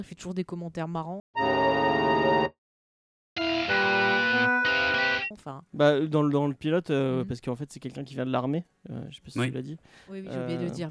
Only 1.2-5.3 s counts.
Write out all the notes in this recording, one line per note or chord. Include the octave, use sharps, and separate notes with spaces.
D#2 A2 C#3 A#5
E2 E4 F5
A#2 G3 B4
B3
C3 D#4 F5
A#3 G4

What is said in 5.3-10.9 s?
Enfin, Bah, dans, le, dans le pilote, euh, Mhm. parce qu'en fait, c'est quelqu'un qui vient de l'armée. euh, je sais pas si Oui. tu l'as dit. oui, oui, j'ai oublié de Euh, le dire.